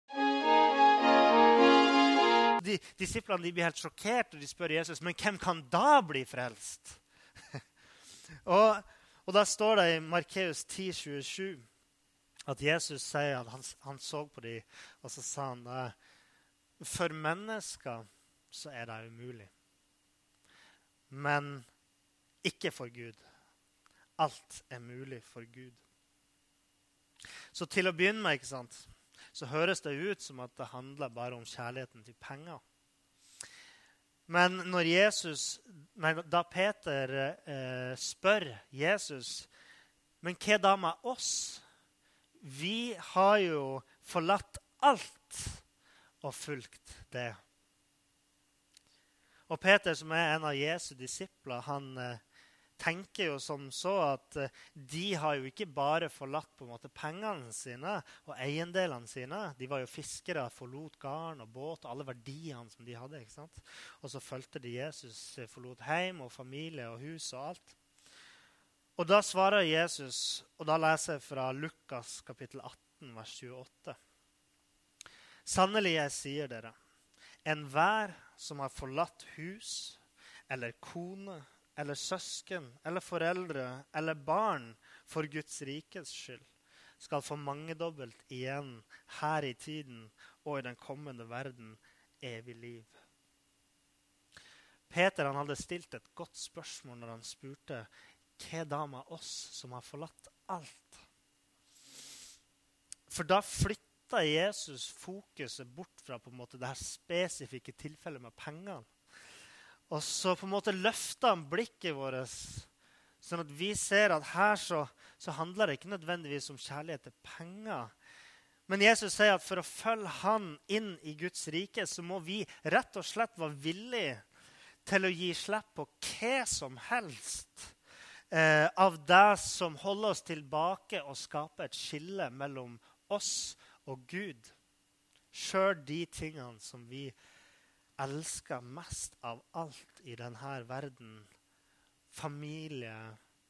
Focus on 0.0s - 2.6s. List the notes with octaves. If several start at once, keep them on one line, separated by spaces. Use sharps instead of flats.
C#4 G#4 G#5
A#3 D#4 G#4
C#4 G#4 G#5
A#3 C#4 F4 G#4 D#5
A#3 D#4 G#4
C#4 F4 G#4 F5
C#4 F4 G#4
A#3 F4 G#4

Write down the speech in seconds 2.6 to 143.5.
de, Disiplene de blir helt sjokkert og de spør Jesus men hvem kan da bli frelst. og, og Da står det i Markeus 10, 27 at Jesus sier at han, han så på dem, og så sa han det. For mennesker så er det umulig. Men ikke for Gud. Alt er mulig for Gud. Så til å begynne med ikke sant, så høres det ut som at det handler bare om kjærligheten til penger. Men når Jesus, nei, da Peter eh, spør Jesus men hva da med oss vi har jo forlatt alt og fulgt det. Og Peter, som er en av Jesu disipler, han eh, tenker jo som så at eh, de har jo ikke bare forlatt på en måte pengene sine og eiendelene sine. De var jo fiskere, forlot garn og båt og alle verdiene som de hadde. ikke sant? Og så fulgte de Jesus, eh, forlot hjem og familie og hus og alt. Og da svarer Jesus, og da leser jeg fra Lukas kapittel 18, vers 28. Sannelig, jeg sier dere, enhver som har forlatt hus eller kone eller søsken eller foreldre eller barn for Guds rikes skyld, skal få mangedobbelt igjen her i tiden og i den kommende verden evig liv. Peter hadde stilt et godt spørsmål når han spurte hva da med oss som har forlatt alt? For da flytta Jesus fokuset bort fra på en måte det her spesifikke tilfellet med pengene. Og så på en måte løfta han blikket vårt, sånn at vi ser at her så, så handler det ikke nødvendigvis om kjærlighet til penger. Men Jesus sier at for å følge han inn i Guds rike, så må vi rett og slett være villige til å gi slipp på hva som helst eh, av det som holder oss tilbake og skaper et skille mellom oss og Gud. Sjøl de tingene som vi elsker mest av alt i denne verden. Familie,